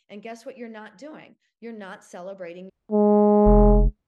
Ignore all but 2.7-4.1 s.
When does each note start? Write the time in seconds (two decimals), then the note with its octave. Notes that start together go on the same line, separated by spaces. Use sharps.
2.92 G#3
3.46 F1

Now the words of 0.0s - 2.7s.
And guess what you're not doing? You're not celebrating